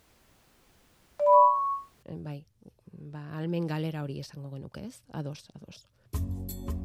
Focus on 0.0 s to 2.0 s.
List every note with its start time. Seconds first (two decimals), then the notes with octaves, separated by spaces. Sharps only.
1.20 D5
1.26 B5
1.33 C#6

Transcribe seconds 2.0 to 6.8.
eh, bai, ba, almen galera hori esango genuke, ez? Ados, ados.